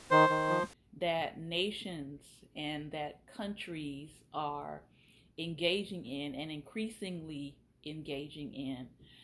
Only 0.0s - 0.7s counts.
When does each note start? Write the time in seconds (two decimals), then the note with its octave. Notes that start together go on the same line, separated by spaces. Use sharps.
0.11 D#3 C5
0.30 D#3
0.49 F3